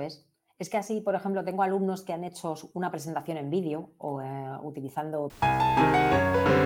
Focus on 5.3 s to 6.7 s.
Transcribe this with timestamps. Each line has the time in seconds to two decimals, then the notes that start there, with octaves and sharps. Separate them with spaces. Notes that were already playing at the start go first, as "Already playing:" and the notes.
5.42 C2 G#5
5.60 A5
5.77 C3 D#3 G#5
5.94 F#5
6.11 F#2 C#5
6.34 B4
6.46 D3 G3 C4